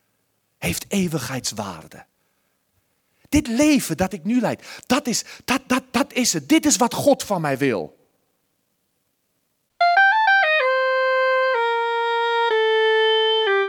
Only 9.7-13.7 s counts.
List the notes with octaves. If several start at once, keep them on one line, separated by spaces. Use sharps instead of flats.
F5
G5
A5
G5
D#5
C5
A#4
A4
G4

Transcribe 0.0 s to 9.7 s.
heeft eeuwigheidswaarde. Dit leven dat ik nu leid, dat is, dat, dat, dat is het. Dit is wat God van mij wil.